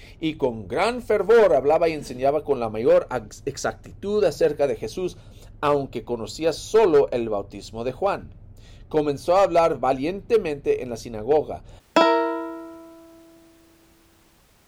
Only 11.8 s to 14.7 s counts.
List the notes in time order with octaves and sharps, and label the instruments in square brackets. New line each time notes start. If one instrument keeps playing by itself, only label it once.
[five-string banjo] E4 A#4